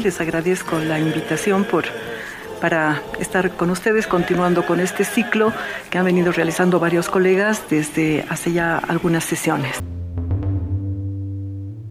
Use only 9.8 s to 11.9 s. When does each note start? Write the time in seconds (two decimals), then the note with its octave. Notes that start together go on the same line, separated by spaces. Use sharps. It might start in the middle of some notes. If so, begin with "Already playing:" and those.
Already playing: F2
10.17 F2
10.30 G2
10.42 G2
10.56 F2
10.68 G2
11.69 A2